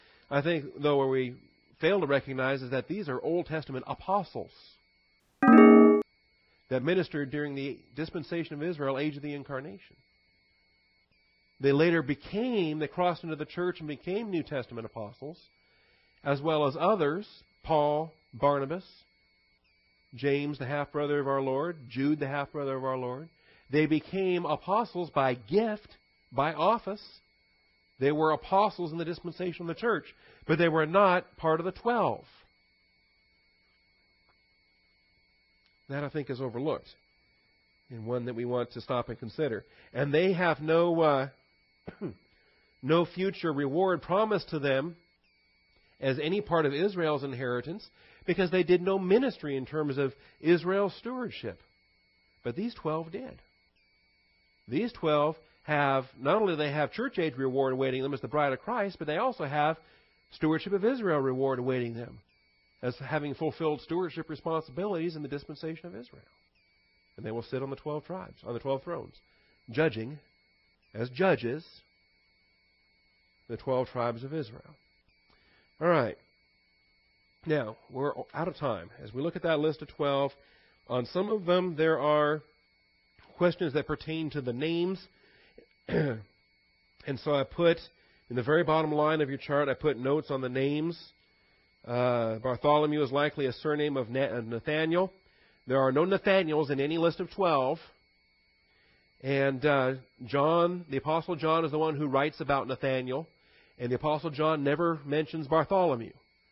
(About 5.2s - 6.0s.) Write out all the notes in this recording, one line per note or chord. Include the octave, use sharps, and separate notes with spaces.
C#4
A#3
D#4
G#4